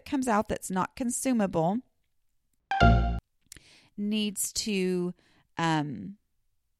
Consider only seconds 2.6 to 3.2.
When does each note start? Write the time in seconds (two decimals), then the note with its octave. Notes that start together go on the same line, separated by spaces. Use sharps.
2.71 G5
2.80 A#1 F5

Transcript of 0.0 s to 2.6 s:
comes out that's not consumable